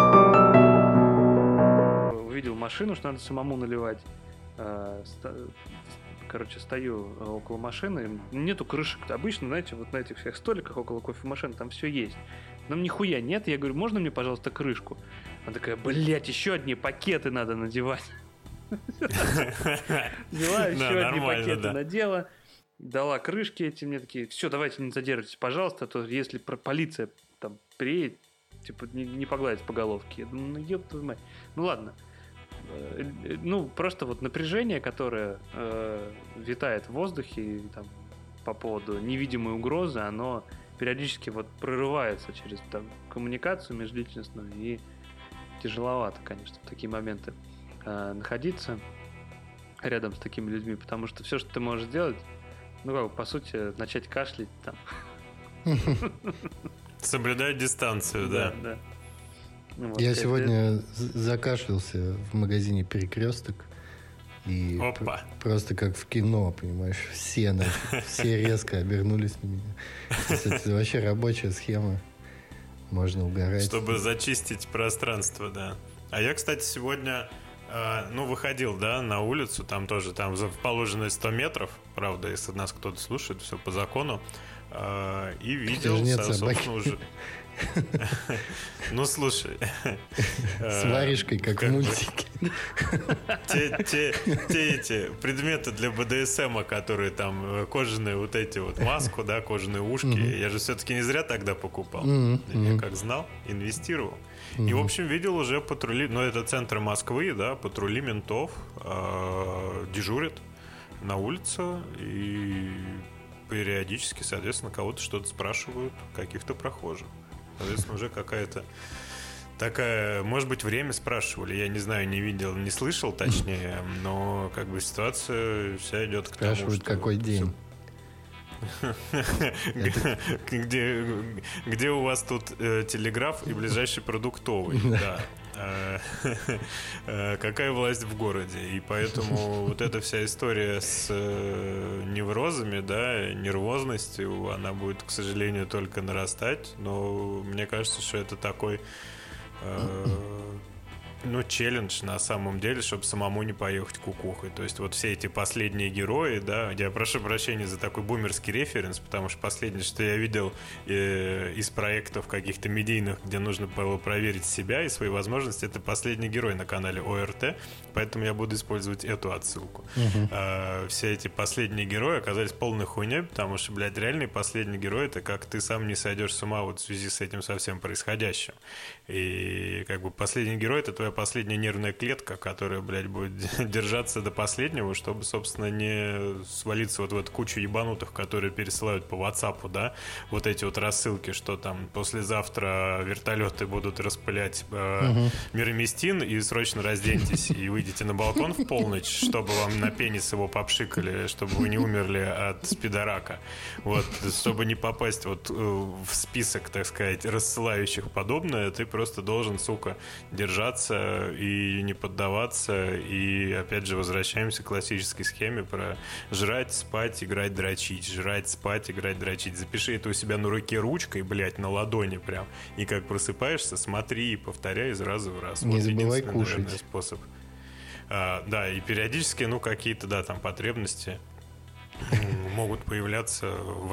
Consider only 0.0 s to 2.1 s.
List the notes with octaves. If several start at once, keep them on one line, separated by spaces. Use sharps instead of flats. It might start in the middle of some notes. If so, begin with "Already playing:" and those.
Already playing: B1 B2 B3 D6
G3 D6
B1 E6
B2 E5
B1
B2
B1
B3
B1
B3